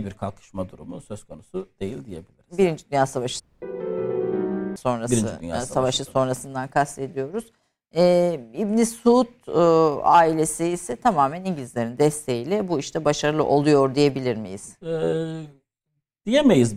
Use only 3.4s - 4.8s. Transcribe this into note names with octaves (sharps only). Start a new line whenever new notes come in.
F#3 G4 B4
F#3 A4 C5
A4
B2 G4 B4
F#4 A4
F#3
E4 G4
G3 D#4 F#4
G3